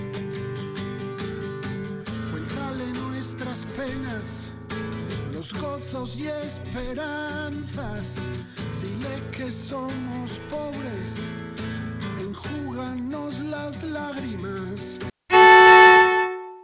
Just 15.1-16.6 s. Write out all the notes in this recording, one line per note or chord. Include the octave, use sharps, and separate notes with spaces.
F#4 A4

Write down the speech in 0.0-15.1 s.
y esperanzas. Dile que somos pobres, enjúganos las lágrimas.